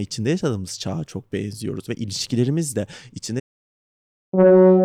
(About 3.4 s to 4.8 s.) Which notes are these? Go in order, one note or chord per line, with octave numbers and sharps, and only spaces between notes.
F#3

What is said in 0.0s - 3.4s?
içinde yaşadığımız çağa çok benziyoruz ve ilişkilerimiz de içinde